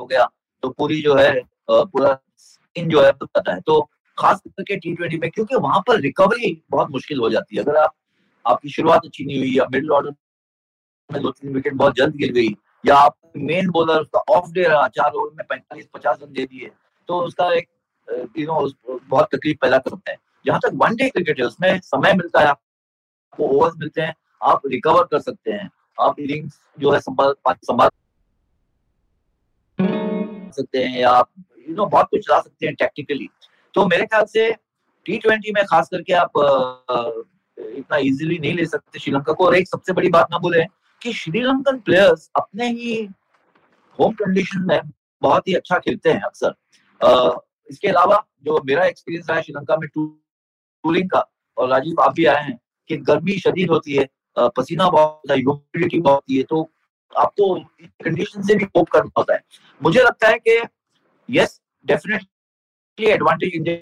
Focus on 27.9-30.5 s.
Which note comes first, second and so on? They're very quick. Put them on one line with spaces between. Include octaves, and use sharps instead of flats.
F#3 G#3 A3 D#4